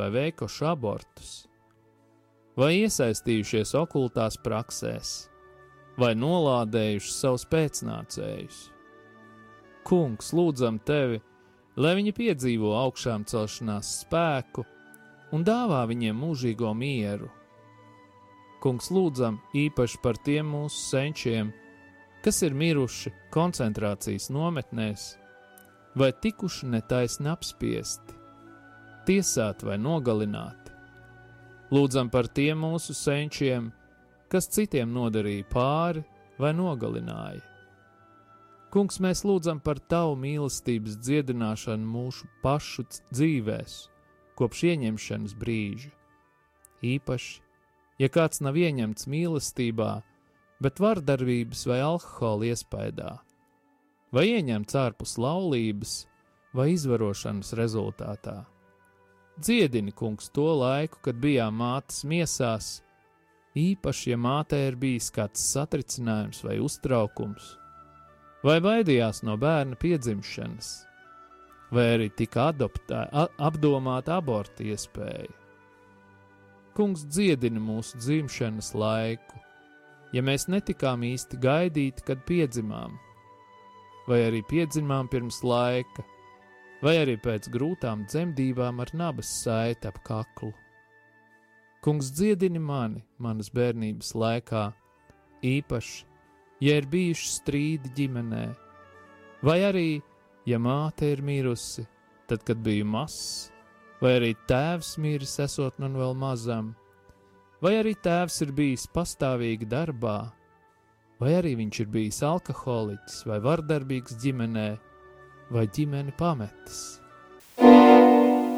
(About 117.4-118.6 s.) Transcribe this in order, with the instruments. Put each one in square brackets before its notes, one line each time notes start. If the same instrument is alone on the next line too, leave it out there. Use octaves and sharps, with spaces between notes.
[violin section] B3 D4 F4 A#4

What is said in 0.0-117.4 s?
vai veikuši abortus, vai iesaistījušies okultās praksēs, vai nolādējuši savus pēcnācējus. Kungs, lūdzam tevi, lai viņi piedzīvo augšām celšanās spēku un dāvā viņiem mūžīgo mieru. Kungs, lūdzam īpaši par tiem mūsu senčiem, kas ir miruši koncentrācijas nometnēs vai tikuši netaisni apspiesti, tiesāti vai nogalināti. Lūdzam par tiem mūsu senčiem, kas citiem nodarīja pāri vai nogalināja. Kungs, mēs lūdzam par tavu mīlestības dziedināšanu mūsu pašu dzīvēs, kopš ieņemšanas brīža. Īpaši, ja kāds nav ieņemts mīlestībā, bet vardarbības vai alkohola iespējā vai ieņemts ārpus laulības vai izvarošanas rezultātā. Dziedini, kungs, to laiku, kad bijām mātes miesās, īpaši, ja mātei ir bijis kāds satricinājums vai uztraukums, vai baidījās no bērna piedzimšanas, vai arī tika adoptē, apdomāta aborta iespēja. Kungs dziedina mūsu dzimšanas laiku, ja mēs netikām īsti gaidīti, kad piedzimām, vai arī piedzimām pirms laika, vai arī pēc grūtām dzemdībām ar nabas saiti ap kaklu. Kungs dziedini mani manas bērnības laikā, īpaši, ja ir bijuši strīdi ģimenē, vai arī, ja māte ir mirusi, tad, kad biju mazs, vai arī tēvs miris esot man vēl mazam, vai arī tēvs ir bijis pastāvīgi darbā, vai arī viņš ir bijis alkoholiķis vai vardarbīgs ģimenē, vai ģimeni pametis.